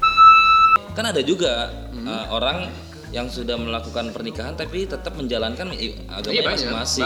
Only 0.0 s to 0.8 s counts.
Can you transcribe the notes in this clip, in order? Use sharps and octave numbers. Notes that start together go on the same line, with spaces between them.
E6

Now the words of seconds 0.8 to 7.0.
kan ada juga uh, orang yang sudah melakukan pernikahan tapi tetap menjalankan i- Iya masing-masing.